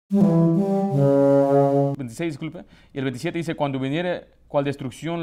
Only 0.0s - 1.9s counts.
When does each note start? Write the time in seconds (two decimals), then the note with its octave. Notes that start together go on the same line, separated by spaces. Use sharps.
0.11 G3
0.21 E3
0.55 G3
0.91 C#3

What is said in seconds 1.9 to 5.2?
26, disculpe. Y el 27 dice, cuando viniere cual destrucción